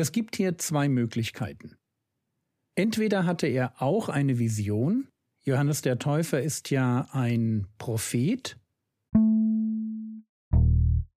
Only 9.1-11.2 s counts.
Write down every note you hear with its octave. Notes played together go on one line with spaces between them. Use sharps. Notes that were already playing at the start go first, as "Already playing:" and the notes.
A3
D#1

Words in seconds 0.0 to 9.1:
es gibt hier zwei Möglichkeiten. Entweder hatte er auch eine Vision, Johannes der Täufer ist ja ein Prophet,